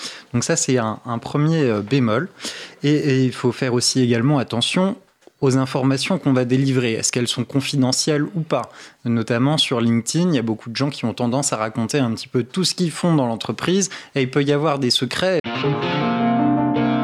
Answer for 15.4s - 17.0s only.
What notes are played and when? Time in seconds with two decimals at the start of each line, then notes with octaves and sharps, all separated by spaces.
15.46 A#2
15.55 C3
15.63 D3 G#4
15.73 A#2
15.82 C3 F3
15.91 D3
16.01 C3 A#3
16.20 A#3
16.39 D4
16.57 D4
16.76 C3 A#3